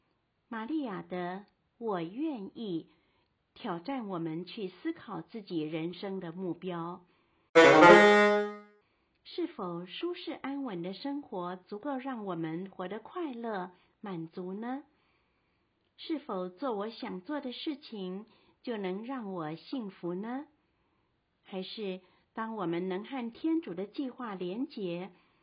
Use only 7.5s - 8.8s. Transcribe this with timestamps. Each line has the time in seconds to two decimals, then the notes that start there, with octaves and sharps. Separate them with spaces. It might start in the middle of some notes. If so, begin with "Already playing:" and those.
7.55 E3
7.64 C#3
7.72 D#3
7.81 F3
7.89 G#3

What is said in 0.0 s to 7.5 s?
玛利亚的“我愿意”挑战我们去思考自己人生的目标：